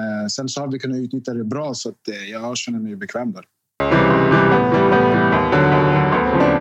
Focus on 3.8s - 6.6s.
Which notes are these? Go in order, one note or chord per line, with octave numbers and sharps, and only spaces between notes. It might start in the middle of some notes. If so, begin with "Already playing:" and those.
Already playing: C#2 C#4
C3 E3 G3
C#2
C3 E3 G3
A2 B3
E3 G3
A2 B3
E3 G3
D#2
D3 F#3
D#2
D3 F#3
D2 B3
C4
C#3 F3
D4